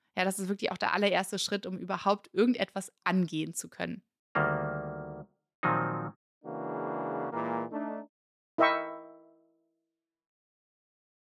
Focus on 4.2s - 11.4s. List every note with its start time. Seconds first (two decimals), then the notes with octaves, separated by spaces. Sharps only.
4.35 D2 D#3 G3 A#3 A#5
5.63 A#2 D#3 F3 F#3 C4 D#4
6.44 C#3 E3 G#3 A#3 D4 F#4
7.32 A#2 E3 G#3 A#3
7.70 A3 D4 D#4
8.58 E4 A#4 D#5 E5 G5 C#6